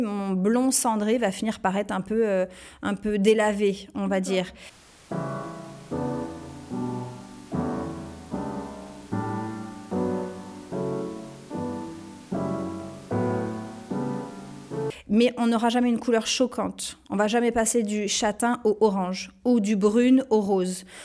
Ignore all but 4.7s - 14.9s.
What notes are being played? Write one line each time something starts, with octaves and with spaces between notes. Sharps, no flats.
C#3 E3 G3 C#4 E4
E2 C#3 E3 B3 D4
B2 G3 D4
E2 D3 G3 C#4 E4
C#2 C#3 G3 D4
A2 G3 D4
G2 F#3 B3 D4
C#3 F#3 A3 C#4 E4
G2 E3 B3 D4
F#2 C#3 G3 C#4 E4
A2 F#3 B3 E4
C#3 G3 B3 D4
C#3 E3 A3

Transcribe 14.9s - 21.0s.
Mais on n'aura jamais une couleur choquante. On va jamais passer du châtain au orange ou du brune au rose.